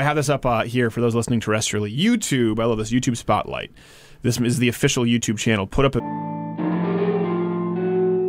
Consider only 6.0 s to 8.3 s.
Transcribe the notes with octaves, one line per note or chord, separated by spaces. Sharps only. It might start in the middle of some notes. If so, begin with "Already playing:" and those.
Already playing: A2 E3 D4
A2 F3 D#4
E4
G4
G#4
G4
F4
F#4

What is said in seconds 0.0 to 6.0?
have this up uh, here for those listening terrestrially. YouTube. I love this YouTube Spotlight. This is the official YouTube channel. Put up a